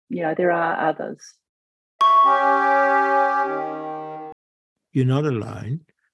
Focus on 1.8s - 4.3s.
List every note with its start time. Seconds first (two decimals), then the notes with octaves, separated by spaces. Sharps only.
2.01 E5 C#6
2.24 C#4 G4
3.45 D#3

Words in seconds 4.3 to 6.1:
You're not alone,